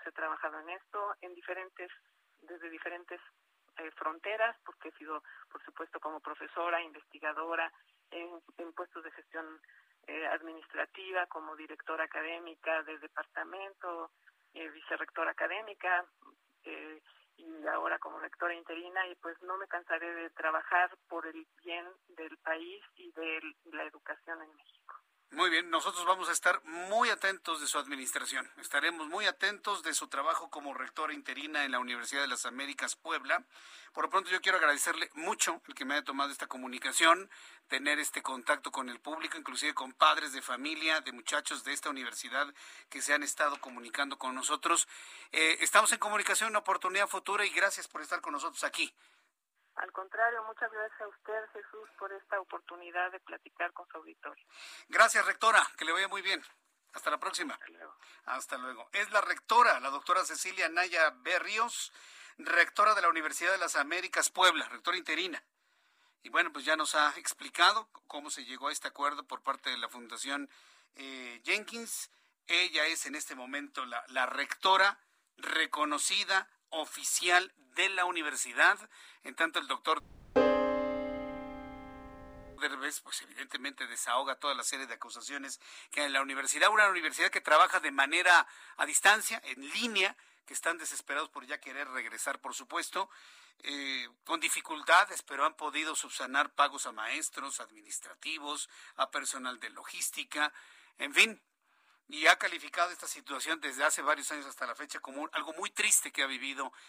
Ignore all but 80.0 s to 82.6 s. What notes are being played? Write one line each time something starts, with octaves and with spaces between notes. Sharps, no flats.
C4 D4 G#4 C5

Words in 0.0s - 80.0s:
he trabajado en esto, en diferentes, desde diferentes eh, fronteras, porque he sido, por supuesto, como profesora, investigadora, en, puestos de gestión eh, administrativa, como directora académica del departamento, eh, vicerrectora académica, eh, y ahora como rectora interina y pues no me cansaré de trabajar por el bien del país y de la educación en México. Muy bien, nosotros vamos a estar muy atentos de su administración. Estaremos muy atentos de su trabajo como rectora interina en la Universidad de las Américas Puebla. Por lo pronto yo quiero agradecerle mucho el que me haya tomado esta comunicación, tener este contacto con el público, inclusive con padres de familia, de muchachos de esta universidad que se han estado comunicando con nosotros. Eh, estamos en comunicación, una oportunidad futura y gracias por estar con nosotros aquí al contrario, muchas gracias a usted, Jesús, por esta oportunidad de platicar con su auditorio. Gracias, rectora. Que le vaya muy bien. Hasta la próxima. Hasta luego. Hasta luego. Es la rectora, la doctora Cecilia Naya Berrios, rectora de la Universidad de las Américas Puebla, rectora interina. Y bueno, pues ya nos ha explicado cómo se llegó a este acuerdo por parte de la Fundación eh, Jenkins. Ella es en este momento la, la rectora reconocida, oficial de la universidad. En tanto, el doctor